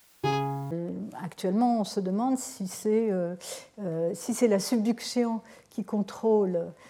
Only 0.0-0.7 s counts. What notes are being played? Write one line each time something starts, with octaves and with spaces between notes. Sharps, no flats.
C#3 G#4